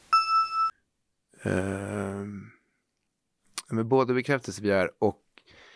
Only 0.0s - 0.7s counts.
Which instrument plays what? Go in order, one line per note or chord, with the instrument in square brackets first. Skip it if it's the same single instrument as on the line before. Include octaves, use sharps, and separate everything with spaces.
[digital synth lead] E6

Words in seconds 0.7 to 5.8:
eh, men både bekräftelsebegär och